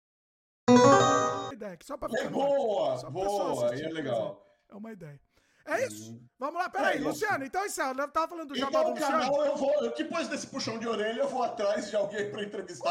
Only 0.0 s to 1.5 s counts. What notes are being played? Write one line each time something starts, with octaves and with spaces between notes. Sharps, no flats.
B3
B4
C#4
G4
D#5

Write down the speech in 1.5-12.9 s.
ideia. Só para é boa, boa, aí é legal. É uma ideia. É isso. Uhum. Vamos lá, peraí, é Luciano. Então, isso eu tava falando do Jabá então, do Luciano. Canal, eu vou, depois desse puxão de orelha, eu vou atrás de alguém para entrevistar.